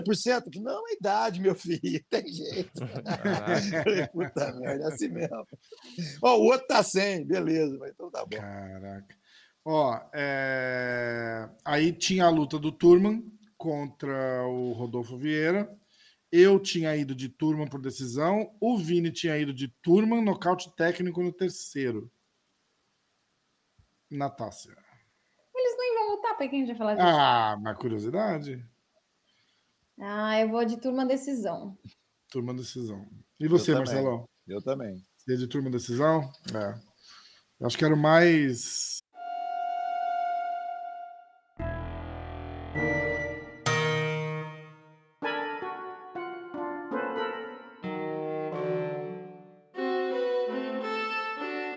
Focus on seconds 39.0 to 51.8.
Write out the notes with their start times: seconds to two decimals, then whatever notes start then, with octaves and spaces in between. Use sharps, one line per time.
39.18 F5 F#5
41.59 E1 E4
42.75 D3 D#3 A#3 A#4 D5 B6
43.66 D#3
45.22 D4 A4 A#4 G#5 A5 B5
45.62 F#4
46.15 F4 F#5
46.54 D4 F4
46.91 A#3 B3 C#4 A4 B4 C5
47.16 A4 A#4 B5
47.84 D#3 F#3 F#5
48.52 D3 E3 F#4
49.75 C4 F#4
50.12 F#4 B4
50.47 A3 C4
50.81 A4
51.37 D4 F#4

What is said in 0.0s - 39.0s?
Eu falei, não, é idade, meu filho, tem jeito. Falei, puta merda, é assim mesmo. Ó, o outro tá 100, beleza, mas então tá bom. Caraca. Ó, é, aí tinha a luta do Turman contra o Rodolfo Vieira. Eu tinha ido de Turman por decisão. O Vini tinha ido de Turman, nocaute técnico no terceiro. Natácia. Eles nem vão lutar, pra quem vai falar disso? Ah, mas curiosidade. Ah, eu vou de turma decisão. Turma decisão. E você, Eu. Marcelão? Eu também. Você é de turma decisão? É. Eu acho que era o mais.